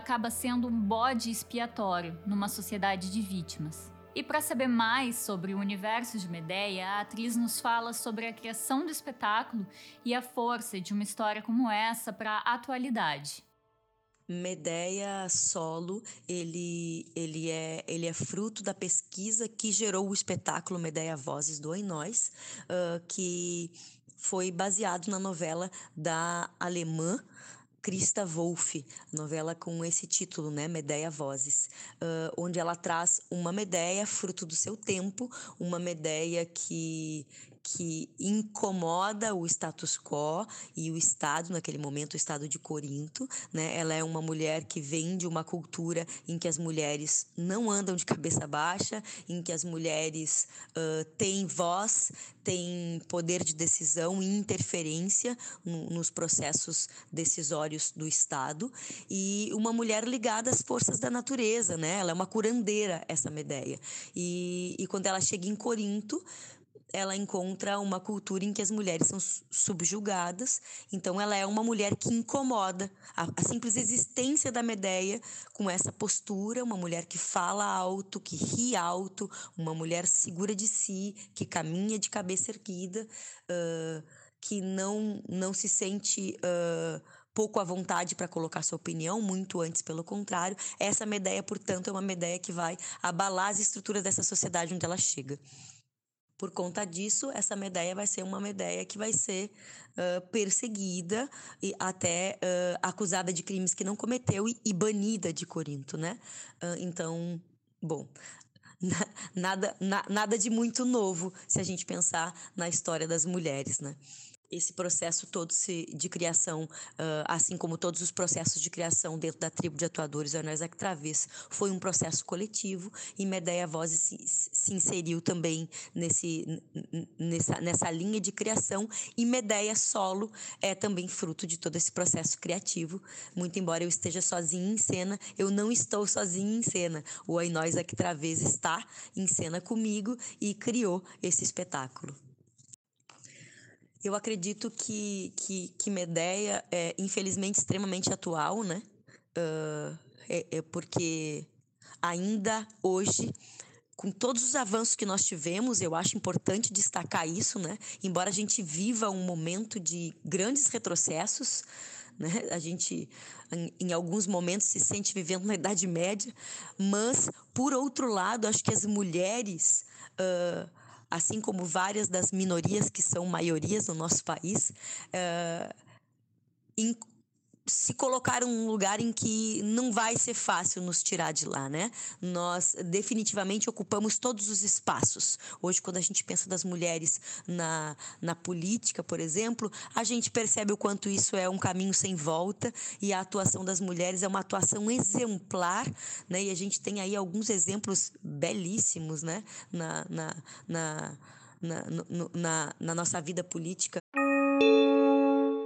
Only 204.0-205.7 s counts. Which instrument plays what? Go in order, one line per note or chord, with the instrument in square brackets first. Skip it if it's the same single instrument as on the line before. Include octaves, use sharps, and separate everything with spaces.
[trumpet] C#4 [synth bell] D#6 A#6 D#7
[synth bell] A4